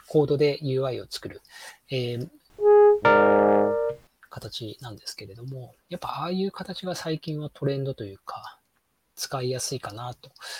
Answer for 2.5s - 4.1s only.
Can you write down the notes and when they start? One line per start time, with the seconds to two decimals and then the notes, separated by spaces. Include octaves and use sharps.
2.61 G#4
3.05 G#2 A#4 D5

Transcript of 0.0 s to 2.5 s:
コードで UI を作る、えー、